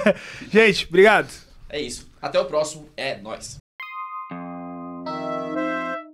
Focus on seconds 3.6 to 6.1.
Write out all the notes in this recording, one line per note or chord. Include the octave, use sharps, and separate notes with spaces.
C6 D#6
F2
D#3 D#4 E5
C5 E5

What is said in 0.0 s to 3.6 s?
Gente, obrigado. É isso, até o próximo, é nóis.